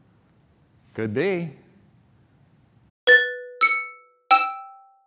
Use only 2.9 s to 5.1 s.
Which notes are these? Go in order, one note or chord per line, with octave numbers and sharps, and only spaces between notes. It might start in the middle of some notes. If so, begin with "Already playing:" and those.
B4 A6
E6 C#7
G5 E6 E7